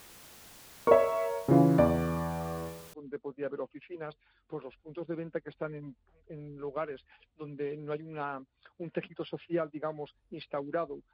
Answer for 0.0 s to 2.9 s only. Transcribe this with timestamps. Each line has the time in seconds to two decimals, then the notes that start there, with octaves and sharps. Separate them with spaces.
0.87 A#4 C#5 E5 C#6
1.48 C#3 E3 C#4 F4
1.78 E2 D5